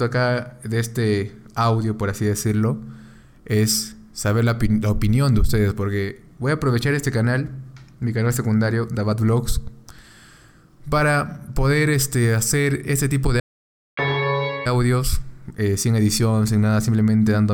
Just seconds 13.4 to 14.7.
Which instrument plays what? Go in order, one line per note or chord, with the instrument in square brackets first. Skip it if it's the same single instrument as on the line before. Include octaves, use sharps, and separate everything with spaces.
[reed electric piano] C#3 G#4 A4 [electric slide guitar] C#5 [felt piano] B5 A6